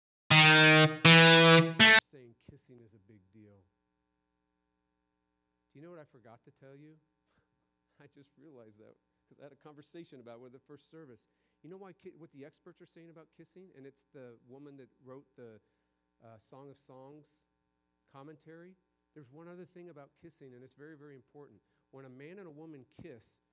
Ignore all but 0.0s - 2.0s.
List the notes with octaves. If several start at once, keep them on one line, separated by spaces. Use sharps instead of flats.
D#3
E3
A3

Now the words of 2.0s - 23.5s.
saying kissing is a big deal. Do you know what I forgot to tell you? I just realized that because I had a conversation about it with the first service. You know why what the experts are saying about kissing? And it's the woman that wrote the uh, Song of Songs commentary. There's one other thing about kissing, and it's very, very important. When a man and a woman kiss,